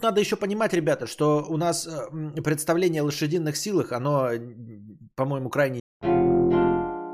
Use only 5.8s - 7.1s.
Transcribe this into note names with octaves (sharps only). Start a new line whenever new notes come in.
F1 C#3 F3 B3
G#3 D4 F4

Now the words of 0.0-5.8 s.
надо еще понимать, ребята, что у нас э, представление о лошадиных силах, оно, по-моему, крайне